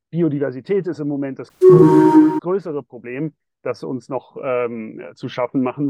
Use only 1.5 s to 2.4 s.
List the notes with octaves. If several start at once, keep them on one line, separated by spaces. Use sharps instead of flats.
F#4
D#3
D#4